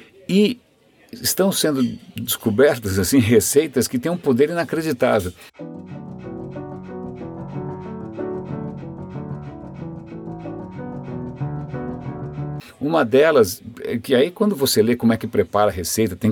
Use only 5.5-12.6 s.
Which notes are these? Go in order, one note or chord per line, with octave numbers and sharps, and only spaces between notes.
E3 B3 D4
F#2
D3 A3 D4
B1
A2 F#3 B3 F#4
F#1
F#2 F#3 D4 F#4
F#2
F#3 B3 F#4
E1
E2 E3
F#1
F#2 D3 F#3
F#2
F#3 A3
A2
F#3 A3 D4 F#4
F#1
E2 D3 A3
F#1
E2 E3
F#2
D3 A3 D4
D2
D3 A3 E4
F#1
E2 E3
A2
E3 A3 F#4
A1
A2 E3 D4 F#4
F#2
D3 B3
F#1
E2 B2
E1
D2 D3
E1
D2 D3 B3 F#4
E1
D2 D3
D2
D3 F#3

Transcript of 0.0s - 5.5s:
E estão sendo descobertas assim receitas que têm um poder inacreditável.